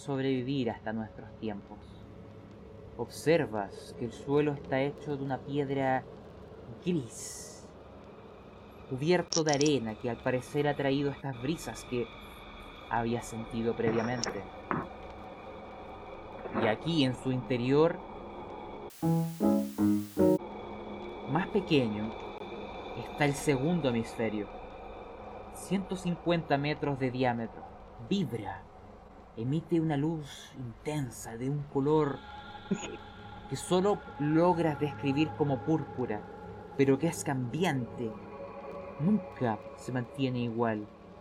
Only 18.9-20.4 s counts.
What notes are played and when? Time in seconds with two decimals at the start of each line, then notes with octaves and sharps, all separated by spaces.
19.03 E3
19.40 G#3 C#4 E4 G#4
19.78 G#2
20.17 D#3 F#3